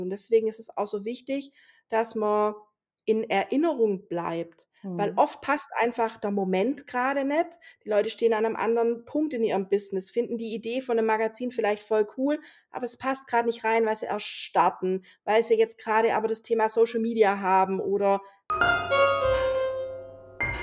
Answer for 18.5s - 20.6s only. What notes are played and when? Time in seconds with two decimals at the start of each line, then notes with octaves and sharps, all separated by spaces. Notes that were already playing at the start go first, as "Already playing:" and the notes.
Already playing: D#6
18.61 F5 F6
18.91 C#5
19.21 C5
20.41 C7